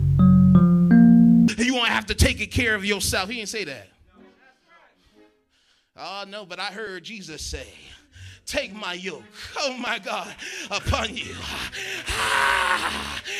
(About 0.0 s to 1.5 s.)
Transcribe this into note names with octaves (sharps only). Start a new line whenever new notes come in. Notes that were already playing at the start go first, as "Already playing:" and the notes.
Already playing: G#1 F#2 C#3
F#3
F3
A#3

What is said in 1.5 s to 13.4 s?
you gonna have to take care of yourself." He didn't say that. Oh no, but I heard Jesus say take my yoke, oh my God, upon you. Ah,